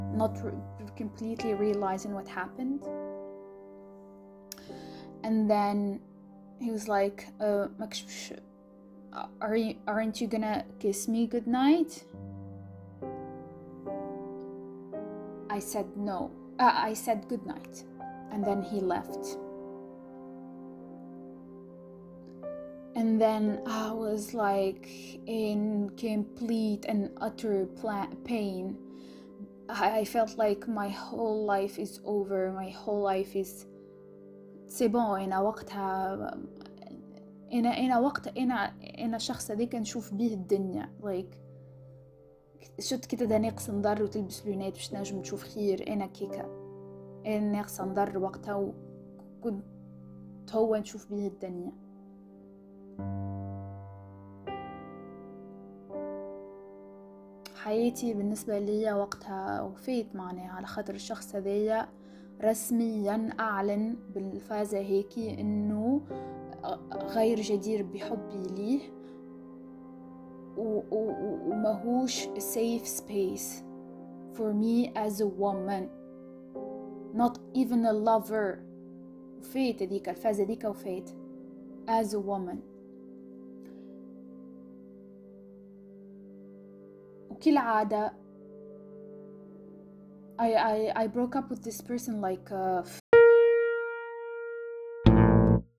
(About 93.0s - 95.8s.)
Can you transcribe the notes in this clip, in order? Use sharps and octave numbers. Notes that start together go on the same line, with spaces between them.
A#4
A#1 A2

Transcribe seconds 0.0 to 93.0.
not re- completely realizing what happened. And then he was like uh, are you aren't you gonna kiss me goodnight? I said no uh, i said goodnight and then he left. And then i was like in complete and utter pla- pain I, I felt like my whole life is over. My whole life is سي بون أنا وقتها أنا أنا وقت أنا أنا الشخص هذيك نشوف بيه الدنيا. Like شفت كده ده ناقص نضر وتلبس لونات باش نجم تشوف خير. أنا كيكا أنا ناقص نضر وقتها وكنت هو نشوف بيه الدنيا. حياتي بالنسبة لي وقتها وفيت معناها على خاطر الشخص هذايا رسميا أعلن بالفازة هيكي إنه غير جدير بحبي ليه وماهوش safe space for me as a woman. Not even a lover. وفيت هذيك الفازة هذيك وفيت. As a woman. وكالعادة I, I, I broke up with this person like uh,